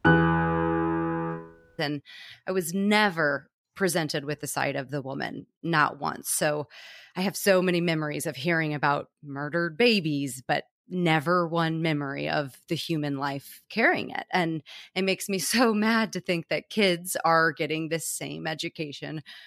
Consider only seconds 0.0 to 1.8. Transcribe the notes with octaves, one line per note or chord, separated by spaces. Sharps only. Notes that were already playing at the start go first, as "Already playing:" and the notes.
E2 F#6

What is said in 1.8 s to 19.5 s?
And I was never presented with the side of the woman, not once. So I have so many memories of hearing about murdered babies, but never one memory of the human life carrying it. And it makes me so mad to think that kids are getting this same education